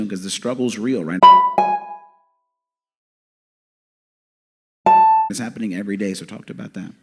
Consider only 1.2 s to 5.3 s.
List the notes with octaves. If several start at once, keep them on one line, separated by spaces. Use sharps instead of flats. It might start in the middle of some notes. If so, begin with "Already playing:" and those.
B5
G#5
A5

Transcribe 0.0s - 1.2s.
doing because the struggle is real right?